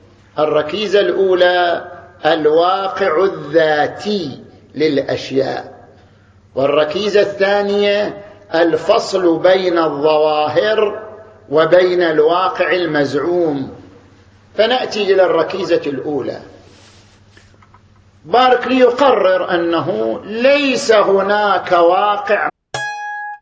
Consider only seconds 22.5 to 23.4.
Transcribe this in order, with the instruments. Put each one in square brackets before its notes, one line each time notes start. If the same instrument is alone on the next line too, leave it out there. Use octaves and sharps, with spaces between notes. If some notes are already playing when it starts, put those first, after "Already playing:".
[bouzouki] G#5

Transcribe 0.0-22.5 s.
الركيزة الأولى الواقع الذاتي للأشياء. والركيزة الثانية الفصل بين الظواهر وبين الواقع المزعوم. فنأتي إلى الركيزة الأولى. باركلي يقرر أنه ليس هناك واقع